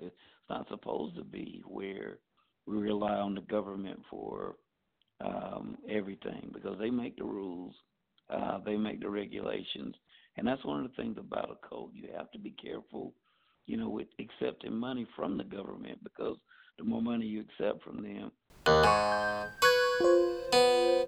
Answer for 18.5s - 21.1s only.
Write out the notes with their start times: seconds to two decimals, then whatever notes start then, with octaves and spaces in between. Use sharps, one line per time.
18.66 D#2 F#6
18.84 G#2 G#5 C#6
19.12 G6
19.62 B4 C#6 F#6 G#6
20.00 F4 C5
20.53 B3